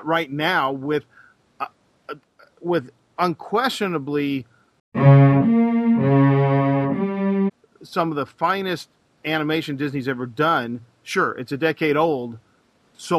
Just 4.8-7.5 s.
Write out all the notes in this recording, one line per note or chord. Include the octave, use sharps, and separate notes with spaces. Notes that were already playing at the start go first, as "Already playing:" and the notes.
C#3
A#3
C#3
G3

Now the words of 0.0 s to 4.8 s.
right now with uh, uh, with unquestionably